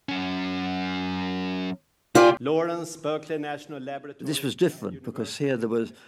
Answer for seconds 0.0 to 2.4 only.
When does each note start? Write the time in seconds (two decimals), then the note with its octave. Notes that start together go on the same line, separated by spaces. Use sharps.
0.09 F#3 C#4
2.15 C3 F4 G4 D5 G#5